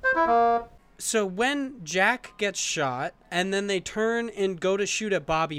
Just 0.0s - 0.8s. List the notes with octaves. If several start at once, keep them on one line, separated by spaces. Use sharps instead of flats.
C5
E4
A#3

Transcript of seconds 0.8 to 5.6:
so when Jack gets shot and then they turn and go to shoot at Bobby,